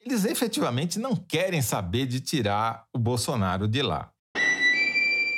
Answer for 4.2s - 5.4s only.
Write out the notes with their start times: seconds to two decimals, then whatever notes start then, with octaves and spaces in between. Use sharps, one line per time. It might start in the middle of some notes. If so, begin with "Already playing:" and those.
4.36 B6
4.75 D7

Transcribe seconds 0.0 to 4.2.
Eles efetivamente não querem saber de tirar o Bolsonaro de lá.